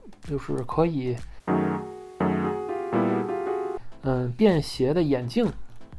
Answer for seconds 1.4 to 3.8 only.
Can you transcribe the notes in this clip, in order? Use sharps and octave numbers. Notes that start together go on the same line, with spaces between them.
F#2 D#3 F#3 A3 F#4 G#4
F#2 D#3 F#3 A3 F#4 G#4
F#4 G#4
F4 G4
A#2 G3 B3 E4 G4 A4
A4
F#4 G#4
F4 G4
F#4 G#4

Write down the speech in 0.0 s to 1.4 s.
就是可以